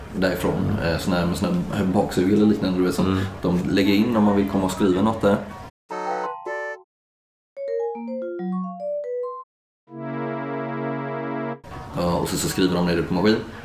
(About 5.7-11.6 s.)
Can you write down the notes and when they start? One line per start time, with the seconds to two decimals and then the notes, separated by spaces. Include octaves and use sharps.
5.91 F#3 D#4 A4 A#5
6.06 B4 F5 G5
6.24 A5 C6
6.46 F#4 A4 D5
7.57 C#5
7.68 A#4
7.80 G#5
7.95 A#3
8.08 C5
8.22 F4
8.39 F#3
8.52 C#6
8.64 F5
8.80 D5
9.04 B4
9.23 C6
9.89 C#3 A#3 E4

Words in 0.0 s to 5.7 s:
därifrån. Eh, såna här med såna här baksug eller liknande. Du vet, som Mm. De lägger in om man vill komma och skriva något där.